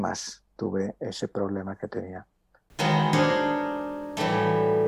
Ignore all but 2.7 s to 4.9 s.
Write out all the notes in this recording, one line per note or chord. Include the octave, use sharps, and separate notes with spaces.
D#3 E3 F#3 G#3 B3 D#4
D4 D#4 G#4 A#4 C5 C#5
A2 E3 F#3 G3 A3